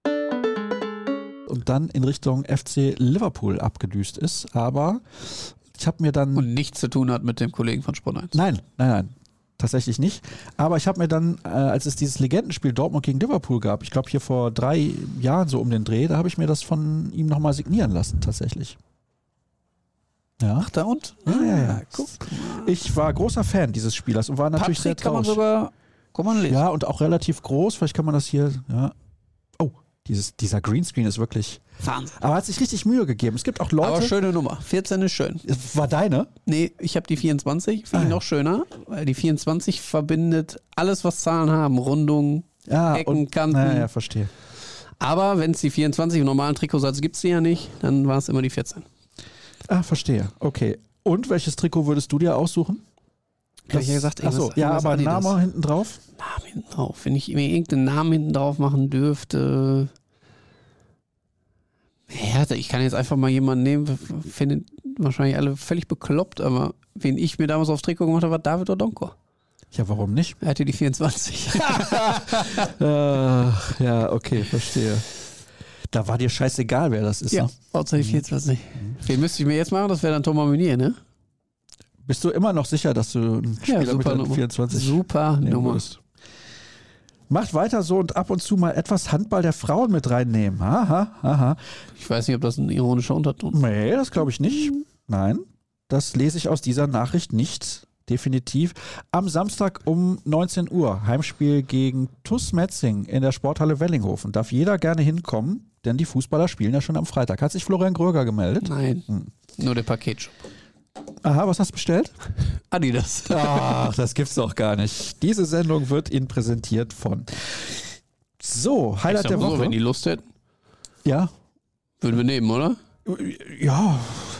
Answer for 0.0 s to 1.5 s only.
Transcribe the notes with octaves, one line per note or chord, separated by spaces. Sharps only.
D4 A4
B3
A4
G#3
B4
G#3 A4
C#4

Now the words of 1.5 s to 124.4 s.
und dann in Richtung FC Liverpool abgedüst ist. Aber ich habe mir dann Und nichts zu tun hat mit dem Kollegen von Sport 1. Nein, nein, nein. Tatsächlich nicht. Aber ich habe mir dann, äh, als es dieses Legendenspiel Dortmund gegen Liverpool gab, ich glaube hier vor drei Jahren so um den Dreh, da habe ich mir das von ihm nochmal signieren lassen, tatsächlich. Ja. Ach, da und? Ja, ja, ja. Ah, Guck. Ich war großer Fan dieses Spielers und war natürlich Patrick sehr kann man traurig. sogar, kann man lesen. ja, und auch relativ groß. Vielleicht kann man das hier, ja. Dieses, dieser Greenscreen ist wirklich. Wahnsinn. Aber hat sich richtig Mühe gegeben. Es gibt auch Leute. Aber schöne Nummer. 14 ist schön. War deine? Nee, ich habe die 24, finde Ah, ich ja. noch schöner, weil die 24 verbindet alles, was Zahlen haben, Rundungen, Ja, Ecken, und, Kanten. Naja, ja, verstehe. Aber wenn es die 24 im normalen Trikotsatz gibt es die ja nicht, dann war es immer die 14. Ah, verstehe. Okay. Und welches Trikot würdest du dir aussuchen? Hab ich ja gesagt, Achso, ja, aber. Name hinten drauf? Namen hinten drauf. Wenn ich mir irgendeinen Namen hinten drauf machen dürfte. Ja, ich kann jetzt einfach mal jemanden nehmen, finden wahrscheinlich alle völlig bekloppt, aber wen ich mir damals aufs Trikot gemacht habe, war David Odonko. Ja, warum nicht? Er hatte die 24. Äh, ja, okay, verstehe. Da war dir scheißegal, wer das ist. ja, Ne? außer die 24. Wen müsste ich mir jetzt machen? Das wäre dann Thomas Meunier, ne? Bist du immer noch sicher, dass du einen Spieler mit der Nummer. 24 Super Nummer. würdest? Macht weiter so und ab und zu mal etwas Handball der Frauen mit reinnehmen. Aha, aha. Ich weiß nicht, ob das ein ironischer Unterton ist. Nee, das glaube ich nicht. Nein, das lese ich aus dieser Nachricht nicht. Definitiv. Am Samstag um 19 Uhr, Heimspiel gegen TuS Metzing in der Sporthalle Wellinghofen. Darf jeder gerne hinkommen, denn die Fußballer spielen ja schon am Freitag. Hat sich Florian Gröger gemeldet? Nein, Hm. nur der Paketshop. Aha, was hast du bestellt? Adidas. Ach, das gibt's doch gar nicht. Diese Sendung wird Ihnen präsentiert von. So, Highlight der mal so, Woche. wenn die Lust hätten, ja, würden wir nehmen, oder? ja,